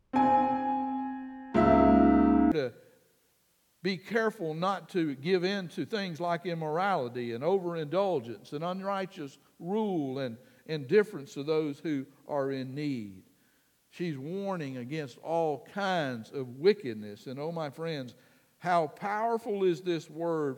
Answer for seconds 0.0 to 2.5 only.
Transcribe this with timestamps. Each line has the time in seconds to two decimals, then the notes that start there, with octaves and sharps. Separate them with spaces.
0.13 C4 G#5
1.54 C#2 A#3 C#4 D#4 E5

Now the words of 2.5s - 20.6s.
to be careful not to give in to things like immorality and overindulgence and unrighteous rule and indifference to those who are in need. She's warning against all kinds of wickedness. And oh, my friends, how powerful is this word